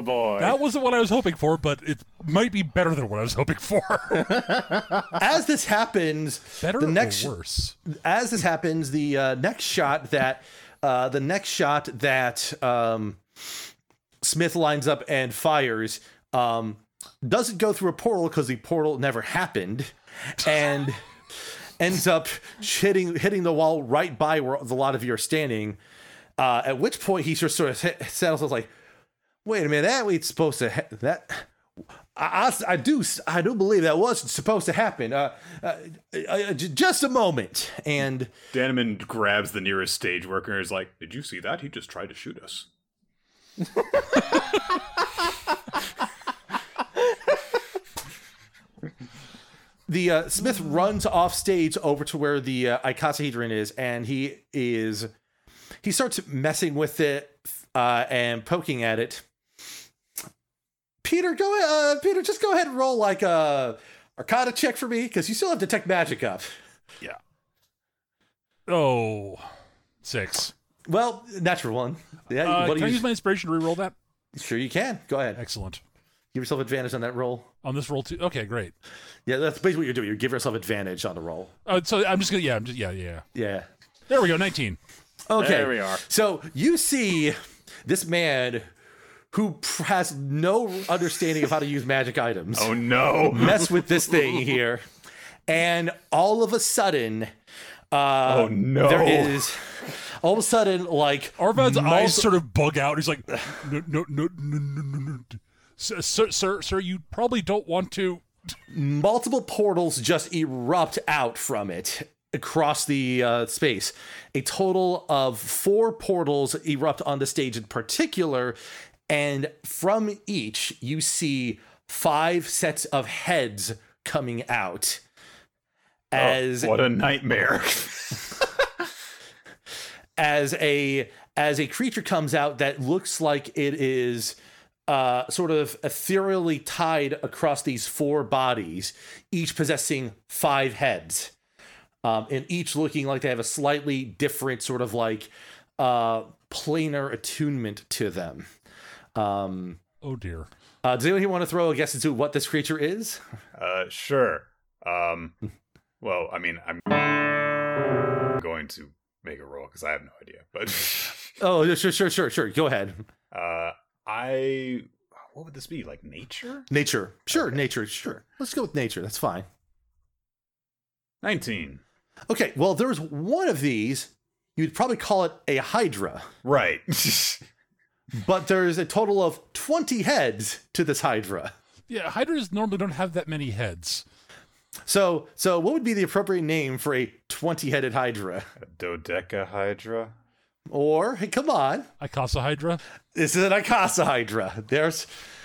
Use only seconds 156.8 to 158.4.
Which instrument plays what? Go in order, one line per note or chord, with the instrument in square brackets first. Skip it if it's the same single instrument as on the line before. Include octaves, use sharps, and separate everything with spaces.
[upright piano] G#2
[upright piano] A2 [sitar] D3
[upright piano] C#3
C3
B2
C3
C3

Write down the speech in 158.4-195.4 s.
going to make a roll because I have no idea. But Oh, sure, sure, sure, sure. Go ahead. uh, I, what would this be? Like nature? Nature, sure, nature, sure. Let's go with nature. That's fine. Nineteen. Okay, well, there's one of these. You'd probably call it a Hydra, Right. but there's a total of 20 heads to this Hydra. Yeah, hydras normally don't have that many heads. So, so what would be the appropriate name for a 20-headed Hydra? a dodecahydra. Or, hey, come on, Icasa Hydra. this is an Icasa Hydra. There's,